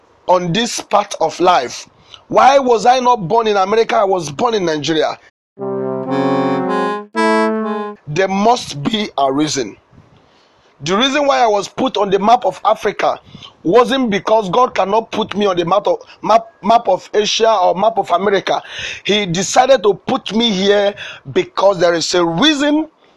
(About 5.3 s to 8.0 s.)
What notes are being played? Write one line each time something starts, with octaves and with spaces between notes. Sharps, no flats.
C3 G3
C#3 F#3 C4
G#3
A3 E4
G#3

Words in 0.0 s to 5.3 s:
on this part of life? Why was I not born in America? I was born in Nigeria.